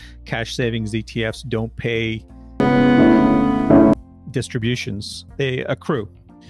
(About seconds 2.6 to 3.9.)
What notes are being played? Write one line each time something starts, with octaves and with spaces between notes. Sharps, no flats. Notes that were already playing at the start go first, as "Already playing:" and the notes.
Already playing: C#3 G#3 B3 C#4 E4
D3 A3 C#4 E4
D3 A3 C#4 E4